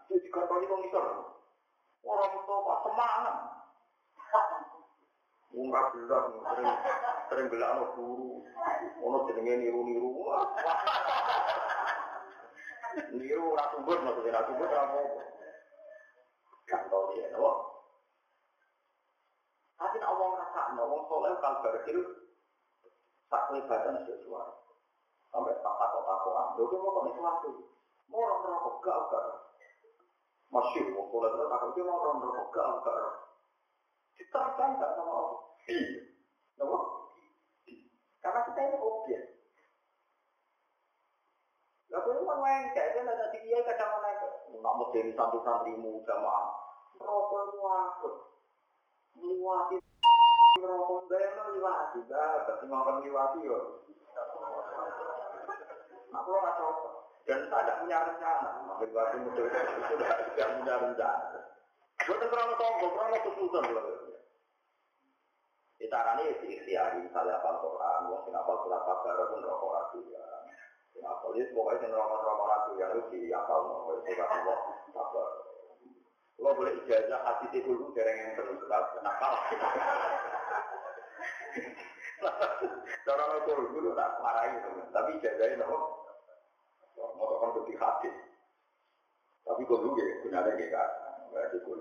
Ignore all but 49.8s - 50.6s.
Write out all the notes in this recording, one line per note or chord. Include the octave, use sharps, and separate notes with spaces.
A#5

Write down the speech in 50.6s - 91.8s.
rokok gaya liwati. Dah, tapi ngomong liwati yo. Nah, kalau nggak cocok. Dan saya tidak punya rencana. Makin waktu muda sudah tidak punya rencana. Bukan kurang sombong, kurang kesulitan loh. Kita ini di ikhtiari, misalnya apa Quran, wong sing apal surat pun rokok ya. Apal itu pokoknya sing rokok rokok ratu ya lu di mau surat Allah kabar. Lo boleh ijazah hati dulu dereng yang terus surat nakal. Cara lo dulu tak marahi, tapi ijazahnya nopo mau kan lebih hati. Tapi kok dulu ya, ya kan, berarti kok